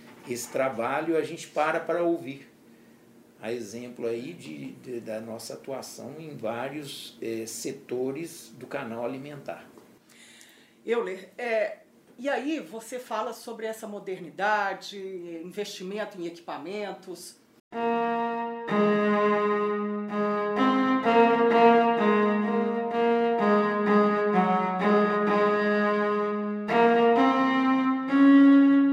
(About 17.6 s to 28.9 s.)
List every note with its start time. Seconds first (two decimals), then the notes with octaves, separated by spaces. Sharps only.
17.74 A#3
18.68 G#3
20.10 G#3
20.57 C4
21.04 A#3
21.50 A#3
21.98 G#3
22.44 A#3
22.92 A#3
23.39 G#3
23.86 G#3
24.33 F#3
24.80 G#3
25.27 G#3
26.69 A#3
27.16 C4
28.09 C#4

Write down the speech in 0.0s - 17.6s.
esse trabalho, a gente para para ouvir. A exemplo aí de, de da nossa atuação em vários é, setores do canal alimentar. Euler, é, e aí você fala sobre essa modernidade, investimento em equipamentos,